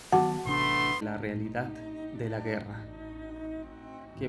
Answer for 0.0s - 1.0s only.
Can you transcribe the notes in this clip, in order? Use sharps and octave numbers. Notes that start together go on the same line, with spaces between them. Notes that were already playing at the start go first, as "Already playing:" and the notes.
D#3 F#3 B3 F#4 F#5 A5 D6
A1 C3 A3 B3 D4 C6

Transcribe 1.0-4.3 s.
la realidad de la guerra, que